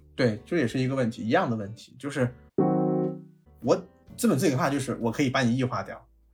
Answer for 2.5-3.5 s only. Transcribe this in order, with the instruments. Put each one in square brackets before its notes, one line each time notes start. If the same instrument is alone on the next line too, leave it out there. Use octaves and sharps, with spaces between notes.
[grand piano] D#3 F#3 C4 F#4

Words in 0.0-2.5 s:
对，这也是一个问题，一样的问题，就是